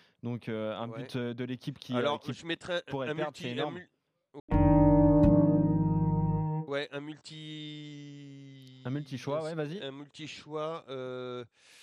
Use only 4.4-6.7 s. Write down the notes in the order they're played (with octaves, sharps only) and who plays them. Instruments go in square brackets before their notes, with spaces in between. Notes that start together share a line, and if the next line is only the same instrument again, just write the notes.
[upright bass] F#1 F2 [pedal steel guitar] D#3 [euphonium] D4
[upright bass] G#1 F3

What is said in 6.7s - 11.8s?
ouais, un multi, Un multi-choix, ouais, vas-y. Un multi-choix.